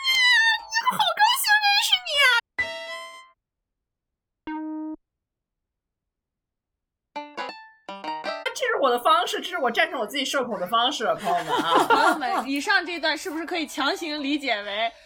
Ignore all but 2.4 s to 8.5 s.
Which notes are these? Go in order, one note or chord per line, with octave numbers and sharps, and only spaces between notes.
E5 A#5 B6
C6
D#4
D4
C4 F4 G#4 B4 C#5
A5
G3
D#3 A#5
D4 G4 D#5 E5